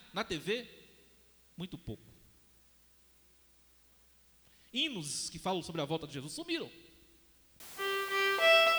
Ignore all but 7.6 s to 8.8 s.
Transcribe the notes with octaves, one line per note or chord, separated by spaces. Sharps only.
G4
G4
E5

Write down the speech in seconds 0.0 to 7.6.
na TV, muito pouco. Hinos que falam sobre a volta de Jesus sumiram.